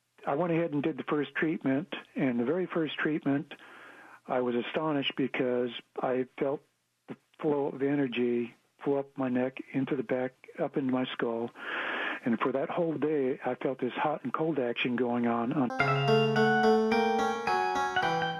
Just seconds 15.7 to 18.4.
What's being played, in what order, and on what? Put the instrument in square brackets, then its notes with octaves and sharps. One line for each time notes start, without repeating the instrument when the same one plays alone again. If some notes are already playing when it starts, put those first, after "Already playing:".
Already playing: [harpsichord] C4
[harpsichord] C#3 [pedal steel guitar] F5
[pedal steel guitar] E5
F5
[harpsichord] A3
[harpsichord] A3 [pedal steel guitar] F#5
[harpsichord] A3
[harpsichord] A#3 [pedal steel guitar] G5
[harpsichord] C#4
[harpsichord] F#3 [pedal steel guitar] G#5
[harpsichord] C#4
[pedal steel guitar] F#5
[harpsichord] E3 [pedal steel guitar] G5
[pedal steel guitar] G5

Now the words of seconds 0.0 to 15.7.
I went ahead and did the first treatment, and the very first treatment, I was astonished because I felt the flow of energy up my neck, into the back, up into my skull. And for that whole day, I felt this hot and cold action going on on